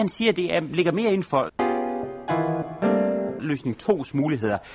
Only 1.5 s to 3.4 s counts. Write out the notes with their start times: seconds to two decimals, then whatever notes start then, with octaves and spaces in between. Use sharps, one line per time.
1.59 B3 C#4 F4 G4 G#4 G5
2.28 D#3 E3 E4 F4 F#5 G#5
2.82 G3 A3 A#3 C4 D4